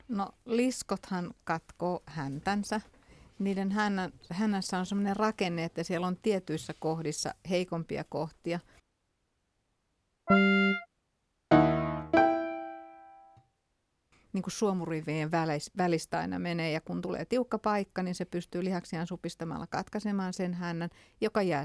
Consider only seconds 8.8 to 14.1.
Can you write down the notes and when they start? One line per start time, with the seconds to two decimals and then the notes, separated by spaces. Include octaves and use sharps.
10.30 G3 F5
11.51 D#2 D#4 E4 F#5
12.13 E4 G5